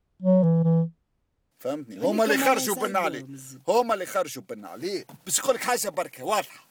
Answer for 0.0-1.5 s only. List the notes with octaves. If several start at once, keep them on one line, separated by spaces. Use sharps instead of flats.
F#3
E3
E3